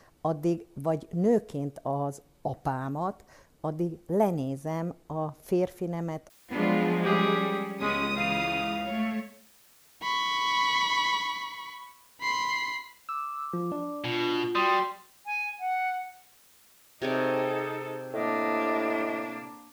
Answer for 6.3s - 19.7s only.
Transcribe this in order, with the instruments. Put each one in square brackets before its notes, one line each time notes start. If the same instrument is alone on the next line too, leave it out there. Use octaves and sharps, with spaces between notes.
[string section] F3 F#3 G#3 [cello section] B3 D4 F4
[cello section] G3 C#4 [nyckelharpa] G4 G#4
[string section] C#2 D#6 [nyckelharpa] G#3 [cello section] B3 C#4
[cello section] C#3 E3 [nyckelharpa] F5
[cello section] A3 C#5
[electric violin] B5 C#6
B5 C6
[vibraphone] D6 [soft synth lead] E6
[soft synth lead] F3
D4
[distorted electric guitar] B2 [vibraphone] F4
[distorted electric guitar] G3 [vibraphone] F#4 G5 [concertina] C6 [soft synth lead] D#6
[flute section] G#5
F#5
[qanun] C3 C#5 D5 [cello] D#4 A4 [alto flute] G#4
[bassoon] A2 [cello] A#3 D4 [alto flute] D#5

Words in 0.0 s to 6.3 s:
addig, vagy nőként az apámat, addig lenézem a férfi nemet,